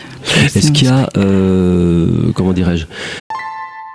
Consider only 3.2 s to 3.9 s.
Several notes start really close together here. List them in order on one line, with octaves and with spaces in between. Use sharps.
A5 C6 B6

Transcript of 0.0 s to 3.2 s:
Est-ce qu'il y a, euh, comment dirais-je,